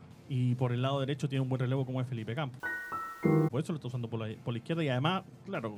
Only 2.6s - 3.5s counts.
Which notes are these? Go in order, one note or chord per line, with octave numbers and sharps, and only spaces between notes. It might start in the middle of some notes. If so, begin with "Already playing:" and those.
F#6 A#6
E6
D#3 E3 F4 G4 C7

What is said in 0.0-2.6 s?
y por el lado derecho tiene un buen relevo como es Felipe Campos.